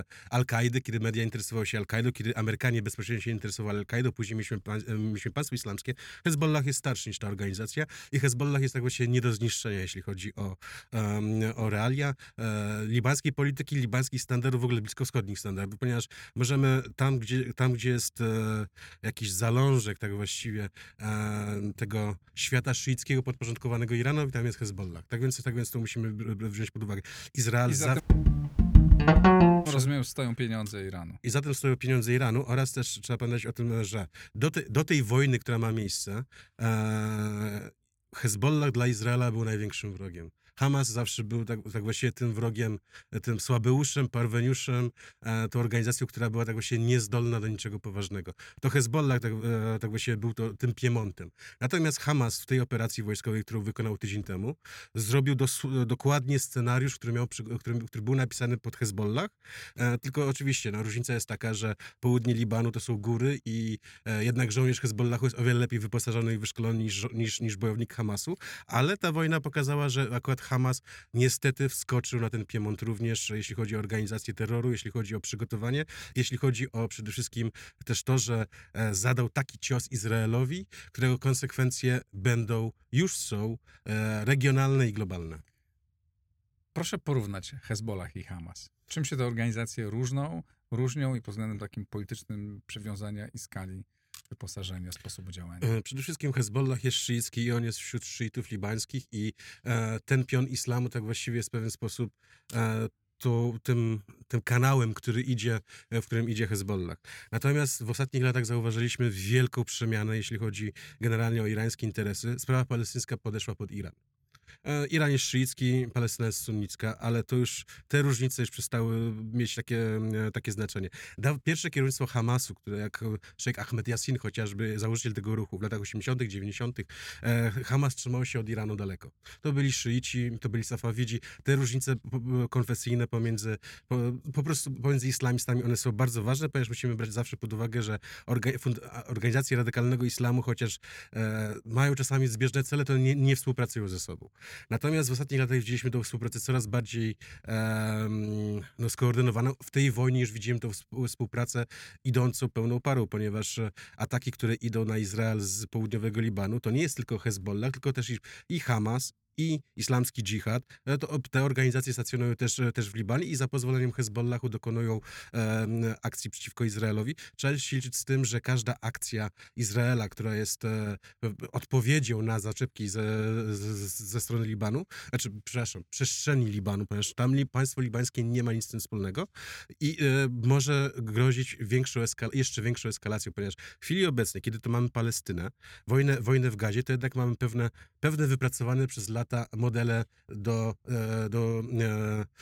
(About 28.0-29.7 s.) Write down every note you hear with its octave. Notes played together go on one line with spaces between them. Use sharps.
D#3
D3
F3
D#3
D#3
D3
D#3
F3
F#3
F3